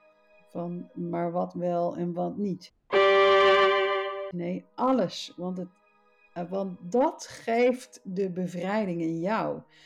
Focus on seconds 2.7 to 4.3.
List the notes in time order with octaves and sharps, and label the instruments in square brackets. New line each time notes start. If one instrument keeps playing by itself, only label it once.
[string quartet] G4 D5 C6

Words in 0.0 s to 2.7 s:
Van maar wat wel en wat niet.